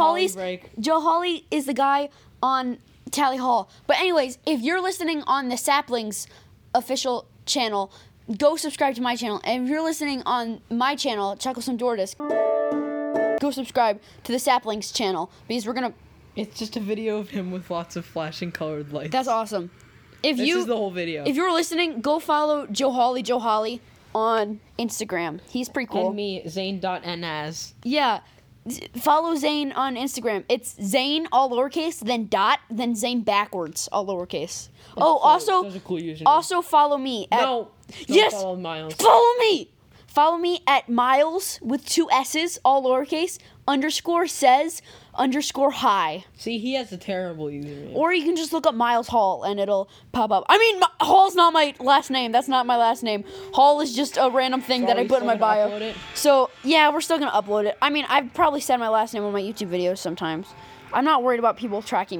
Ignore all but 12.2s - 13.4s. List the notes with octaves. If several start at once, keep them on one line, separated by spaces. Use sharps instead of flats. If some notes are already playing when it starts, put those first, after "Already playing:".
Already playing: D4
A4 E5
D4
A4 E5